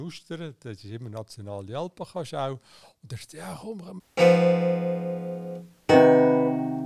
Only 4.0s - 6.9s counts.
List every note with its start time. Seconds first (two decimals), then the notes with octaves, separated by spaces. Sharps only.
4.18 G#2 F3 B3
5.89 C3 D#3 F#4 B4